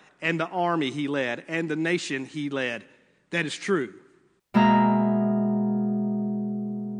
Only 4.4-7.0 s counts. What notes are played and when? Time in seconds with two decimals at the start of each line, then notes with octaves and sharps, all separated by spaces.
4.54 B2 G#3 A#3 E5 A#5